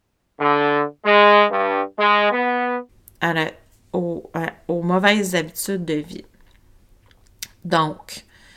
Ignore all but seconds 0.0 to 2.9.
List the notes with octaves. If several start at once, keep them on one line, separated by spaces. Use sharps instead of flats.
D3
G#3
G2
G#3
B3